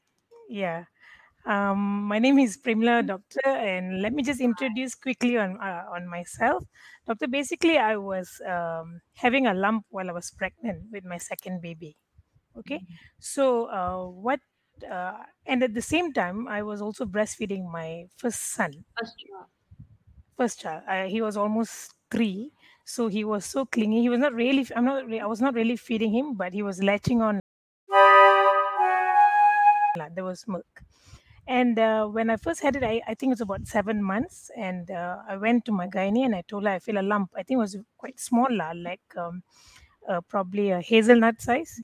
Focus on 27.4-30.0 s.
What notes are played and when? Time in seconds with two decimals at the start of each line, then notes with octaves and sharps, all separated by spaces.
27.90 G4 D5 B5 D#6
28.76 F#4 G#5
29.13 G#5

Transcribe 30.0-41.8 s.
lah. There was milk. And uh, when I first had it, I, I think it was about seven months. And uh, I went to my gynae and I told her I feel a lump. I think it was quite small, like um, uh, probably a hazelnut size.